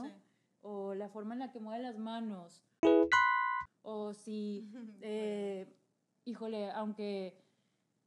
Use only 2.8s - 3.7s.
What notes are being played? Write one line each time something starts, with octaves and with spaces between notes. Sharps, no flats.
E4 G#4 B4
B5 C6 F#6 B6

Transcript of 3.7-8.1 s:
o si, eh, híjole, aunque